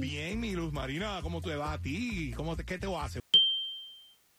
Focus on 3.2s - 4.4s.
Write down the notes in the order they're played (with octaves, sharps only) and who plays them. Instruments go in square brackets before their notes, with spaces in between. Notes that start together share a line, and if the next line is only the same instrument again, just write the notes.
[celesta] G7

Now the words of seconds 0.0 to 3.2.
Bien, mi Luz Marina, ¿cómo te va a ti? ¿Cómo te, ¿Qué te hace?